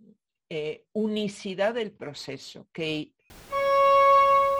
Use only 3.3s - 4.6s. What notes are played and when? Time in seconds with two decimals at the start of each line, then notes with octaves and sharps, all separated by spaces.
3.53 C#5 C#6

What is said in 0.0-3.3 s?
eh, unicidad del proceso, que